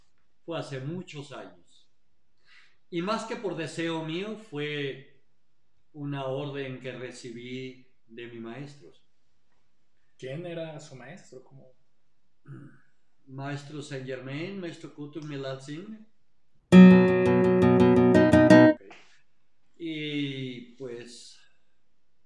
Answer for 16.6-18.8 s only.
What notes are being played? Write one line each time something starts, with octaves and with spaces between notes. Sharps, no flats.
B2 F#3
B2
B2
B2
B2
B2
B2
B2
B2 D#4
B2 D#4
B2 D#4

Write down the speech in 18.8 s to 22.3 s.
Y pues